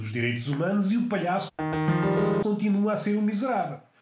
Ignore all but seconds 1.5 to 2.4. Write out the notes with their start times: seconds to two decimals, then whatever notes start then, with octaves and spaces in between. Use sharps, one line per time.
1.59 D#3
1.73 D#3
1.88 F3
2.03 G3
2.17 G#3